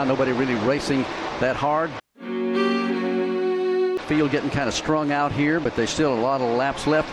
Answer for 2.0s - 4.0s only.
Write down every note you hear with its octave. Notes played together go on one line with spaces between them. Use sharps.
F#3 A#3 C#4
G4
F#4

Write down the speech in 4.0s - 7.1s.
Field getting kind of strung out here, but there's still a lot of laps left.